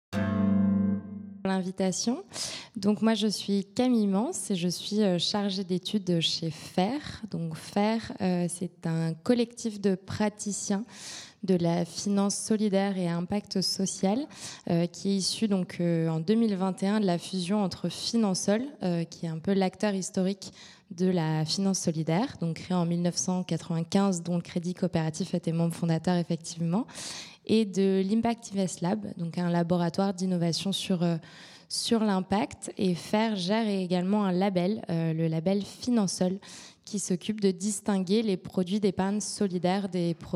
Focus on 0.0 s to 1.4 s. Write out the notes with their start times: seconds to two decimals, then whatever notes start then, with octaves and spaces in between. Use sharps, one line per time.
0.13 G2 F3 A3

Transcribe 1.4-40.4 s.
l'invitation. Donc moi je suis Camille Mans et je suis euh, chargée d'études chez FAIR. Donc FAIR, euh, c'est un collectif de praticiens de la finance solidaire et impact social, qui est issu donc en 2021 de la fusion entre Finansol, qui est un peu l'acteur historique de la finance solidaire, donc créée en 1995, dont le Crédit Coopératif était membre fondateur effectivement, et de l'Impact Invest Lab, donc un laboratoire d'innovation sur euh, sur l'impact. Et FAIR gère également un label, euh, le label Finansol, qui s'occupe de distinguer les produits d'épargne solidaire des